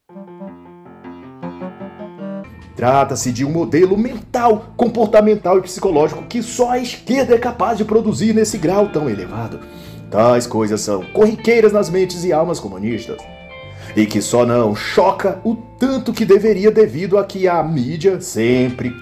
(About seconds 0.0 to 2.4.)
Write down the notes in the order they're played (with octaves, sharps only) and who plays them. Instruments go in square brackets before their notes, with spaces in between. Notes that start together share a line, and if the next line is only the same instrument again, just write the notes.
[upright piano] F3
[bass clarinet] G3
[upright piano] F3
[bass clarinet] G3
[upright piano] F2
F3
F1
F2
C3
[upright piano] F2 [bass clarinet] F3
[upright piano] F1 [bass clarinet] F#3
[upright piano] F1 [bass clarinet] G3
[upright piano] F3 [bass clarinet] G#3
[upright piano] D#3 [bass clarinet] G3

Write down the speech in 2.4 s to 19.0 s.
Trata-se de um modelo mental, comportamental e psicológico que só a esquerda é capaz de produzir nesse grau tão elevado. Tais coisas são corriqueiras nas mentes e almas comunistas. E que só não choca o tanto que deveria devido a que a mídia, sempre